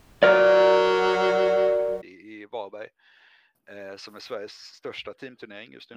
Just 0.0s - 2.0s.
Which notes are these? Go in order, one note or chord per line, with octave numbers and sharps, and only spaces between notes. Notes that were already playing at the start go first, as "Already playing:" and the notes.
F#3 A#4 D5